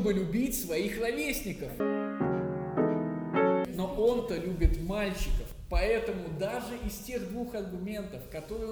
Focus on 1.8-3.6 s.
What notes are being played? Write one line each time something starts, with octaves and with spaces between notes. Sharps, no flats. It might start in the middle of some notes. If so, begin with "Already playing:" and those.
Already playing: G#3 C#4 G#4 D#5
D#2 C#3 F#3 C#4
E3 G#3 B3 D#4 A4
F#3 C#4 F#4 A4 C#5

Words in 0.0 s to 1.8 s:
бы любить своих ровесников,